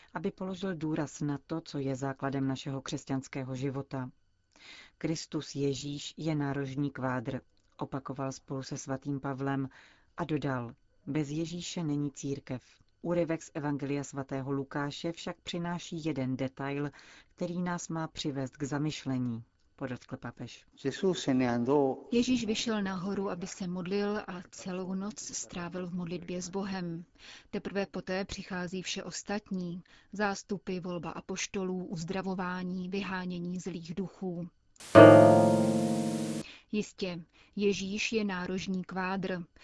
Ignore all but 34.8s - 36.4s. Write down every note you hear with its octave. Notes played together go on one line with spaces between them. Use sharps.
A2 D#3 F3 A#3